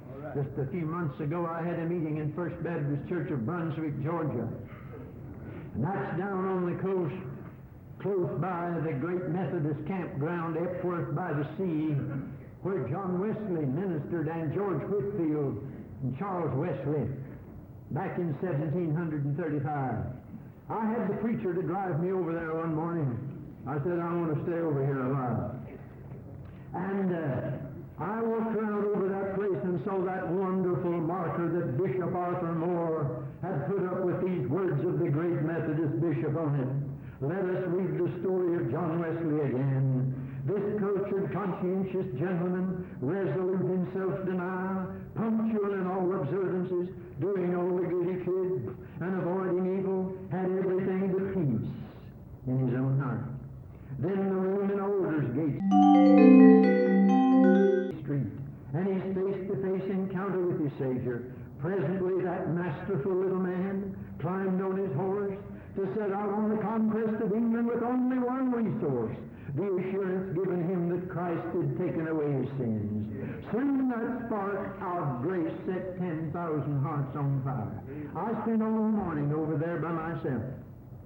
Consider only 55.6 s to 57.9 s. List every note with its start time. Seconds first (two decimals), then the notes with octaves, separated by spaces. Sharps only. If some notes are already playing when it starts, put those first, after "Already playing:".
Already playing: G3
55.71 D4 F#5
55.82 G5
55.94 G3 C5
56.06 B4
56.18 C4 A4
56.40 G3
56.64 F#4 B4
56.86 G3
57.09 C4 G5
57.32 G3 C5
57.44 F#4
57.55 F#4 G4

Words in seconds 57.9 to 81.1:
the assurance given him that Christ had taken away his sins. Soon that spark of grace set 10,000 hearts on fire. I spent all morning over there by myself